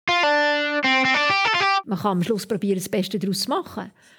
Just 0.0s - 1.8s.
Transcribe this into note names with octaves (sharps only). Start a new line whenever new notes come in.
F4
D4
C4
C4
D4
G4
A4
F4
G4